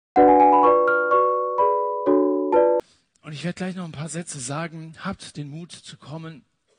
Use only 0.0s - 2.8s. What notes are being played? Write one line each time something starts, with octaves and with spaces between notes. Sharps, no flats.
D4 F#4 B4 D5 F#5
G#5
G#5
B5
F4 B4 D5 C#6
F6
F#4 B4 D5 C#6
G#4 B4 D5 B5
D4 F#4 A4 C#5
F4 B4 D5 A5